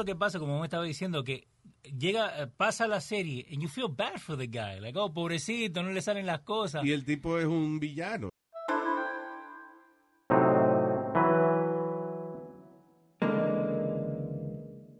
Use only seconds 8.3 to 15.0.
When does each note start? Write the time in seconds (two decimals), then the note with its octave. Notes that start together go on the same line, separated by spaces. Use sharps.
8.55 E5
8.68 D4 E4 A4 C5
8.84 E4
8.96 G5
10.30 A2 C3 F#3 C4 D#4
11.15 E3 F#3 B4
13.22 C#2 D3 E3 G#3 A#3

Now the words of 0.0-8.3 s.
lo que pasa, como me estaba diciendo, que llega, eh, pasa la serie, and you feel bad for the guy. Like, oh, pobrecito, no le salen las cosas. Y el tipo es un villano,